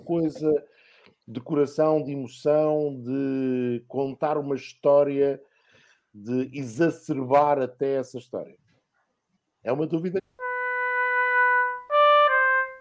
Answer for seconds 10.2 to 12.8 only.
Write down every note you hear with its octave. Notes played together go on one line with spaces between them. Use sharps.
B4
D5
C5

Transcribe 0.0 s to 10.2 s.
coisa de coração, de emoção, de contar uma história, de exacerbar até essa história? É uma dúvida